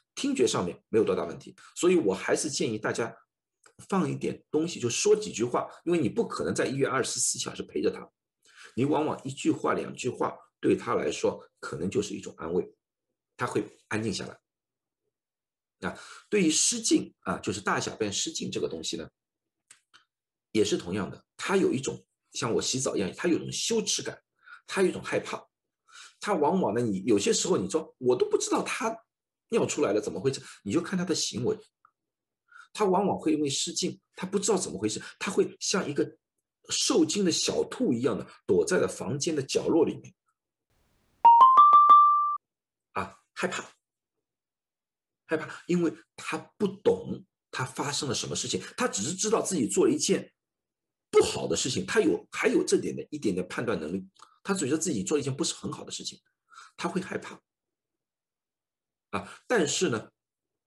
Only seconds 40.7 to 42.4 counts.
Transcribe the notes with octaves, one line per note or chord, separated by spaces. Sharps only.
A#5
C6
D6
D6
D6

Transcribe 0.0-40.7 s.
听觉上面没有多大问题，所以我还是建议大家放一点东西，就说几句话，因为你不可能在医院二十四小时陪着他，你往往一句话两句话对他来说可能就是一种安慰，他会安静下来。啊，对于失禁啊，就是大小便失禁这个东西呢，也是同样的，他有一种像我洗澡一样，他有一种羞耻感，他有一种害怕，他往往呢，你有些时候你说我都不知道他尿出来了怎么回事，你就看他的行为，他往往会因为失禁，他不知道怎么回事，他会像一个受惊的小兔一样的躲在了房间的角落里面，